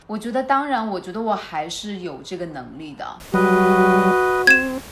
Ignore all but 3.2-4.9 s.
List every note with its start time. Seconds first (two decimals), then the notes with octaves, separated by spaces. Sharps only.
3.34 F#3 G3 F#4 B4 D#5
4.47 C4 G#6 E7